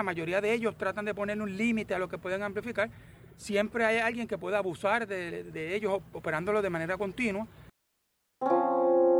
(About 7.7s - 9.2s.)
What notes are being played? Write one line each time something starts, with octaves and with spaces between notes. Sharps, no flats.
F3 C4 C#4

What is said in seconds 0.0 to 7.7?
La mayoría de ellos tratan de ponerle un límite a lo que pueden amplificar. Siempre hay alguien que pueda abusar de, ellos operándolo de manera continua